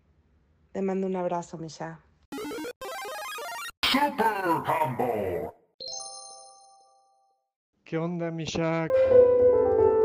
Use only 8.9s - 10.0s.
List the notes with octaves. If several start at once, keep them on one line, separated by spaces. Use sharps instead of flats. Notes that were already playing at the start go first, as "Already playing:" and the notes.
Already playing: C5
C5
B4
B4
A4
G4
A4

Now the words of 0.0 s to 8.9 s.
Te mando un abrazo, Misha. Super Combo. ¿Qué onda, Misha?